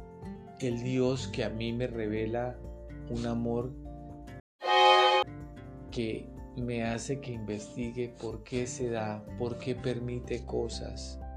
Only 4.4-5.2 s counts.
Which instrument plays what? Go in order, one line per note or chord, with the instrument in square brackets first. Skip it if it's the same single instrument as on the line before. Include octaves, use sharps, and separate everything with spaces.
[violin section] F#4 C5 D#5 G#5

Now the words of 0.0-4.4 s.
el Dios que a mí me revela un amor